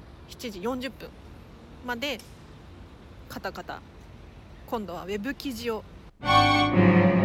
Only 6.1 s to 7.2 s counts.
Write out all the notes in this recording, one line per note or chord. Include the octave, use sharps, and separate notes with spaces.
G#1 D4 F#5 G5 C#6
G1 G#2 C#3 F3 F#3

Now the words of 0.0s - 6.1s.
？7時40分 までカタカタ。今度はウェブ記事を